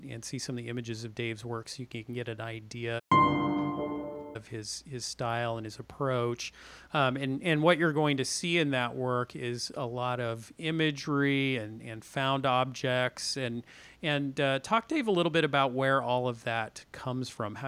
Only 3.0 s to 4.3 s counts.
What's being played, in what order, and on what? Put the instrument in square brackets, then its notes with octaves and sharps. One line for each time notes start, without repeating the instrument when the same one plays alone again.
[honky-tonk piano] C#2 G2 D3 [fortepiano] C6
[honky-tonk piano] D4 A4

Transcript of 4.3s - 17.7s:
of his, his style and his approach. Um, and, and what you're going to see in that work is a lot of imagery and, and found objects. And, and uh, talk, Dave, a little bit about where all of that comes from, how